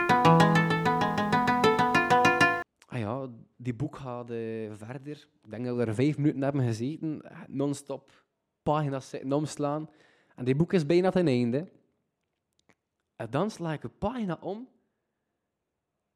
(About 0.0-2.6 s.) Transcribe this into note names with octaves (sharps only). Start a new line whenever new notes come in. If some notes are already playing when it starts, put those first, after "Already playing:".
Already playing: F4
B3
E3
G#3
A4
A4
B3
G#3
G#3
B3
B3
A4
B3
F4
B3
F4
F4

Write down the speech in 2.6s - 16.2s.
ah ja, die boek gaat uh, verder. Ik denk dat we er vijf minuten hebben gezeten. Non-stop pagina's zitten omslaan. En die boek is bijna ten einde. En dan sla ik een pagina om.